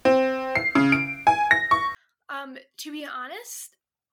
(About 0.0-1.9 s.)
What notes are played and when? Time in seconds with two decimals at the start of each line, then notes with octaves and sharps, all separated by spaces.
0.05 C4
0.55 C7
0.75 C#3
0.92 D7
1.27 G#5
1.51 A#6
1.71 C#6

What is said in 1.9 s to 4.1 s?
um, to be honest,